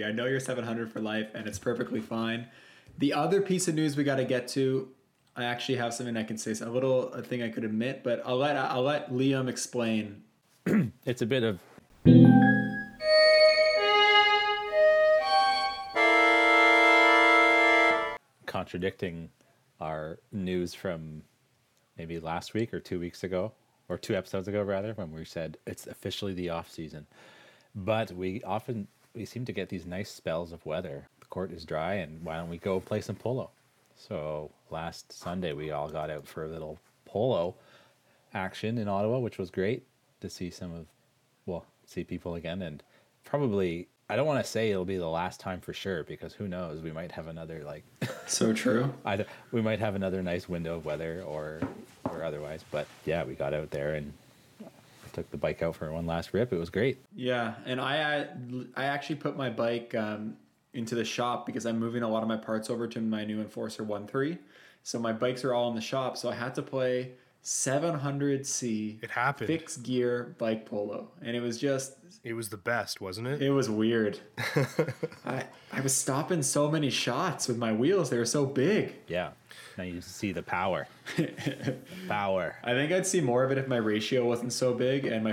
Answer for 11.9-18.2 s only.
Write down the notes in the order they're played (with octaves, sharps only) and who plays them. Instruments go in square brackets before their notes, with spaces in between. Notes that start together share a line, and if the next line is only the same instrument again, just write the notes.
[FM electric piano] B2 E3 G#3 B3 C4
G5
G#6
[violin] D#5 C#7
G#4
D#5
G5 C#6
[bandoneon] E4 A4 A#4 D5 E5 F5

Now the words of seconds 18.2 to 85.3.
contradicting our news from maybe last week or two weeks ago, or two episodes ago rather, when we said it's officially the off season. But we often we seem to get these nice spells of weather. The court is dry, and why don't we go play some polo? So last Sunday we all got out for a little polo action in Ottawa, which was great to see some of, well, see people again, and probably I don't want to say it'll be the last time for sure because who knows? We might have another like So true. either we might have another nice window of weather or or otherwise. But yeah, we got out there and took the bike out for one last rip. It was great. Yeah, and I I actually put my bike um, into the shop because I'm moving a lot of my parts over to my new Enforcer 1.3. So my bikes are all in the shop. So I had to play 700C It happened. fixed gear bike polo, and it was just It was the best, wasn't it? it was weird. I I was stopping so many shots with my wheels; they were so big. Yeah. Now you see the power. power. I think I'd see more of it if my ratio wasn't so big and my